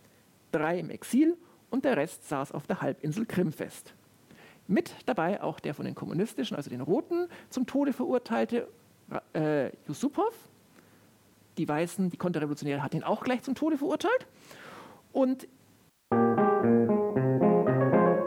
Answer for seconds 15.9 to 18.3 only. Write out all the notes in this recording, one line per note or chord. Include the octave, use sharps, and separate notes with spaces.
A#2 G4
G#3 G4
A#2
G#3
C3
F3 G#3
C3 D#5
C#5
F3 G#3 C5
C#5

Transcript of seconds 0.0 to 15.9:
drei im Exil und der Rest saß auf der Halbinsel Krim fest. Mit dabei auch der von den Kommunistischen, also den Roten, zum Tode verurteilte äh, Yusupow. Die Weißen, die Konterrevolutionäre, hatten ihn auch gleich zum Tode verurteilt. Und